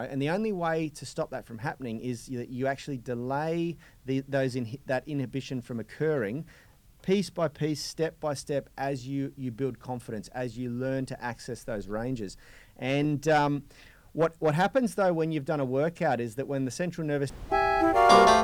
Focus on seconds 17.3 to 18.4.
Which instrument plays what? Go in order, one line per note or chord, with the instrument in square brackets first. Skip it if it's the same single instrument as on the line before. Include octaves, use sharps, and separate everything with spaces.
[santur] G4 [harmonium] E5 G#5
[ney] E4
[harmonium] F#4 A#4 D5 [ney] F5
[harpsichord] C2 A#3 D6 [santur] B4 C5
[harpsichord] A3 G4